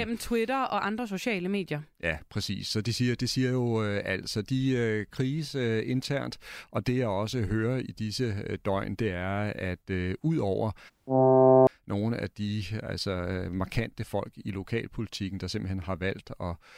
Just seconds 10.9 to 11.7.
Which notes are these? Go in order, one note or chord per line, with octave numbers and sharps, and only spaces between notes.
C3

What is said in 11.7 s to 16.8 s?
nogle af de altså, øh, markante folk i lokalpolitikken, der simpelthen har valgt at